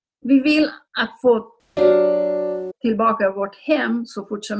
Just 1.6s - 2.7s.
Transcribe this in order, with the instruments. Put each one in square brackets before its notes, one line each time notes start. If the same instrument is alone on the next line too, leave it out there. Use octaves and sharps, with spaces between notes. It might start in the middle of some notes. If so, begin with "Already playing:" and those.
[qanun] F#3 G4 F5 [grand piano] D4